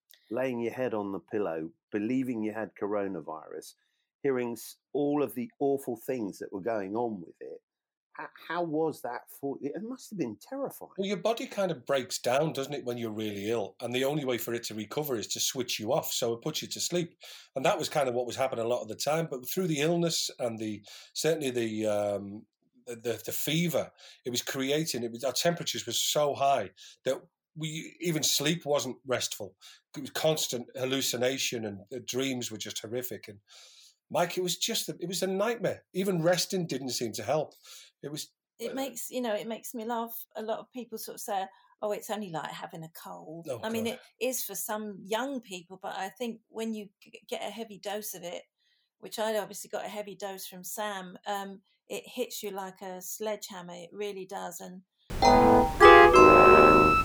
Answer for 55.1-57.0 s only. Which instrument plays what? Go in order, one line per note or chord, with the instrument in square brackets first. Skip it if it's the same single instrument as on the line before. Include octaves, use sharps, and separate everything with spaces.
[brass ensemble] A2 G#3 B3 [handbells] G5 A#5
[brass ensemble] F4 G#4 [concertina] G4 [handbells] B4 D6 G#6
[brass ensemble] G#1 D#2 [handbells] F#4 C6 [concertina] E6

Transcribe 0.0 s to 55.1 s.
laying your head on the pillow, believing you had coronavirus, hearing all of the awful things that were going on with it. How, was that for you? It must have been terrifying. Well, your body kind of breaks down, doesn't it, when you're really ill? And the only way for it to recover is to switch you off. So it puts you to sleep. And that was kind of what was happening a lot of the time. But through the illness and the certainly the um, the, the fever it was creating, it was our temperatures were so high that we even sleep wasn't restful. It was constant hallucination, and the dreams were just horrific. And Mike, it was just it was a nightmare. Even resting didn't seem to help. It was. It makes you know it makes me laugh. A lot of people sort of say, "Oh, it's only like having a cold." Oh, I mean, it is for some young people, but I think when you g- get a heavy dose of it, which I'd obviously got a heavy dose from Sam, um, it hits you like a sledgehammer. It really does, and